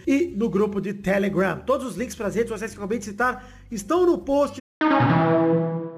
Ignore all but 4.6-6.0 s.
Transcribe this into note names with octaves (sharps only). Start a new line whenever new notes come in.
D#4
C#4
B2
E3